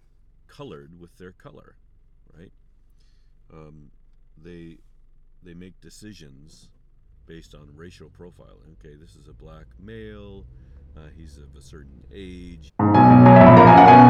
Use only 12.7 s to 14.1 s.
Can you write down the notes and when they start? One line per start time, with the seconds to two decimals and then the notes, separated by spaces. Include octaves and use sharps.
12.79 G#2
12.94 B1 G#5
13.10 B1
13.26 F#3 G#5
13.36 E5
13.41 A#1
13.46 B5
13.57 A#3 A#5
13.67 G#5
13.73 F#2 F#5
13.88 B2 G#5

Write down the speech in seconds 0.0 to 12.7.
colored with their color, right? Um, they they make decisions based on racial profiling. Okay, this is a black male. Uh, he's of a certain age.